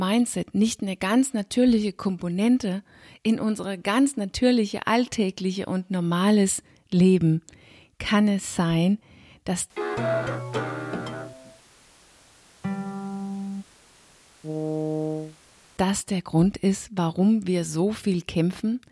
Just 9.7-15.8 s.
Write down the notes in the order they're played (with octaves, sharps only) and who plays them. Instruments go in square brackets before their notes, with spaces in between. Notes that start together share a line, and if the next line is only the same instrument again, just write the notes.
[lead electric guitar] E4 G#4 [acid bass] F4
[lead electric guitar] D2 E3 [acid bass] B2 [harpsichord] A#3 [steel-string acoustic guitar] G#4 E5
[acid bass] B2 [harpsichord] C5 [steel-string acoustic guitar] C#5
[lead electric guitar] D#2 [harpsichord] B3 A4 C#5 [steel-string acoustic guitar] D4 G4
[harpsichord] A#1
[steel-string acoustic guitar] C3 [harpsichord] C6
[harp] G3
[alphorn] D#3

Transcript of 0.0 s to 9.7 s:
Mindset nicht eine ganz natürliche Komponente in unsere ganz natürliche alltägliche und normales Leben? Kann es sein, dass